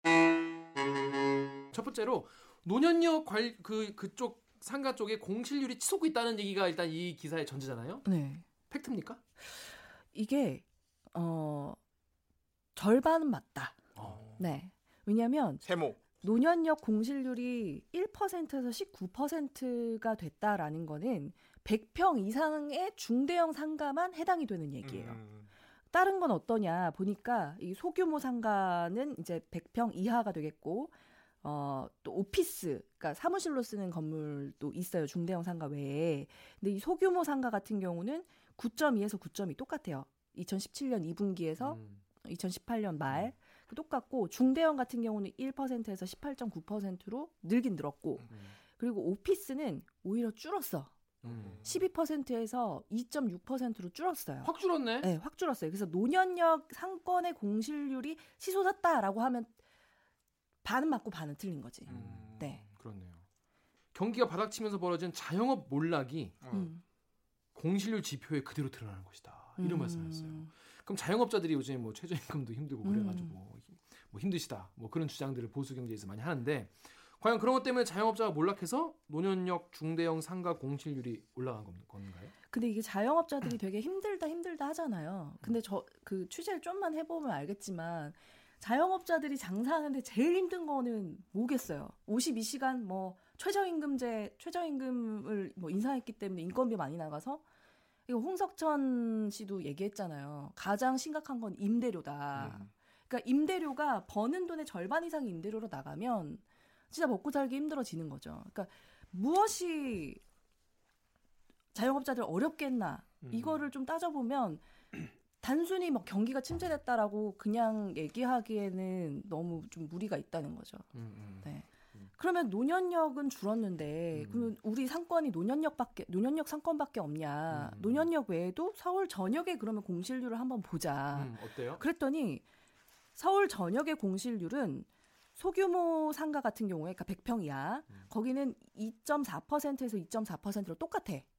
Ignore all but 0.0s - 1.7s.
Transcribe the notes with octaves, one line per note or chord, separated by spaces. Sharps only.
E3
C#3
C#3
C#3